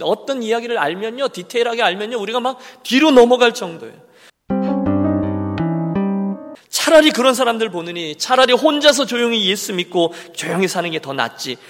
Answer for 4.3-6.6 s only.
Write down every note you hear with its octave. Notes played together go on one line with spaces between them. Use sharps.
G3 C4
C#4
G2 D4
D#4
G2
E3
G3